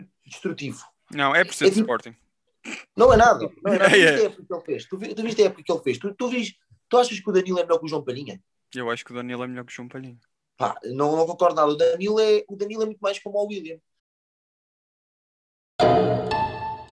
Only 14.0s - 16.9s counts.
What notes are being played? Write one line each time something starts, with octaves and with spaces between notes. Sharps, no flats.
B1 D#4 F5
A5